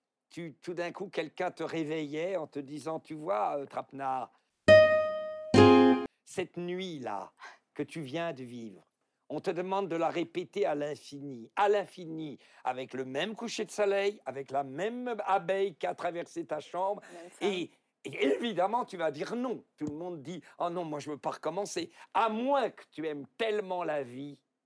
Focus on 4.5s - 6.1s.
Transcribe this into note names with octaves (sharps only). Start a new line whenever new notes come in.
D#5
C4 F4 G#4